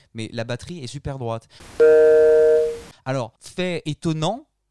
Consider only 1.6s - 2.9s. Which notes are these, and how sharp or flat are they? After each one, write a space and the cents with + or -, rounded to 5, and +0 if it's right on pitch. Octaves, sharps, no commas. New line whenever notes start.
A#4 +0 D#5 +0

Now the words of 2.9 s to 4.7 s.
Alors, fait étonnant,